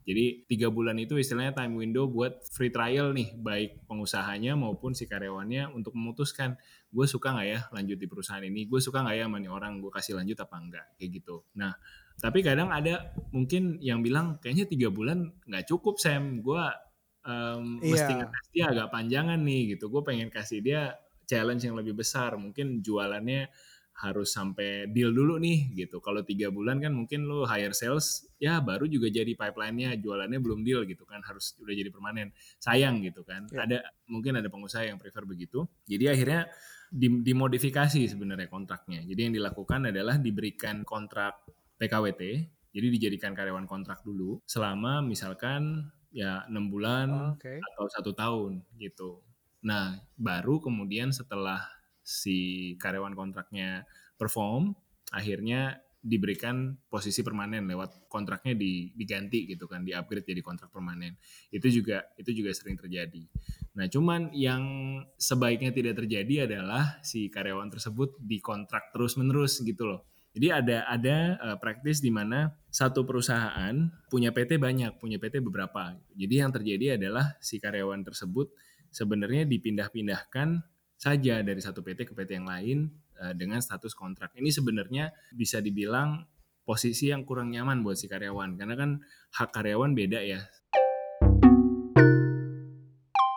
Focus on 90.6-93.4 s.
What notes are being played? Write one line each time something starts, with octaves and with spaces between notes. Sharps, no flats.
C5 D5 G5
C2 G2
B3 C4 F#4
C3 D#4 F4 A#4 F#6 A6
G5 C6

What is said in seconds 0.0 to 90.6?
Jadi tiga bulan itu istilahnya time window buat free trial nih, baik pengusahanya maupun si karyawannya untuk memutuskan gue suka nggak ya lanjut di perusahaan ini, gue suka nggak ya sama orang gue kasih lanjut apa enggak kayak gitu. Nah tapi kadang ada mungkin yang bilang kayaknya tiga bulan nggak cukup Sam, gue um, yeah. mesti ngetes dia agak panjangan nih gitu. Gue pengen kasih dia challenge yang lebih besar, mungkin jualannya harus sampai deal dulu nih gitu. Kalau tiga bulan kan mungkin lo hire sales ya baru juga jadi pipeline-nya jualannya belum deal gitu kan harus udah jadi permanen. Sayang gitu kan. Ya. Ada mungkin ada pengusaha yang prefer begitu. Jadi akhirnya dimodifikasi sebenarnya kontraknya. Jadi yang dilakukan adalah diberikan kontrak PKWT. Jadi dijadikan karyawan kontrak dulu selama misalkan ya enam bulan oh, okay. atau satu tahun gitu. Nah baru kemudian setelah si karyawan kontraknya perform, akhirnya diberikan posisi permanen lewat kontraknya diganti gitu kan, di upgrade jadi kontrak permanen. Itu juga itu juga sering terjadi. Nah, cuman yang sebaiknya tidak terjadi adalah si karyawan tersebut dikontrak terus-menerus gitu loh. Jadi ada ada uh, praktis di mana satu perusahaan punya PT banyak, punya PT beberapa. Jadi yang terjadi adalah si karyawan tersebut sebenarnya dipindah-pindahkan saja dari satu PT ke PT yang lain uh, dengan status kontrak. Ini sebenarnya bisa dibilang posisi yang kurang nyaman buat si karyawan karena kan hak karyawan beda ya